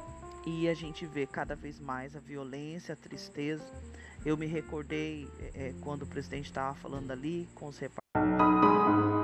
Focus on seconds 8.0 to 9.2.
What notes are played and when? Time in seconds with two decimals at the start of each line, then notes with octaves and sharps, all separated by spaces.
8.15 B1
8.39 B1 B5 D#6
8.62 G#3 B5 D#6
8.87 G#2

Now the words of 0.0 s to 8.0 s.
E a gente vê cada vez mais a violência, a tristeza. Eu me recordei é, quando o presidente estava falando ali com os,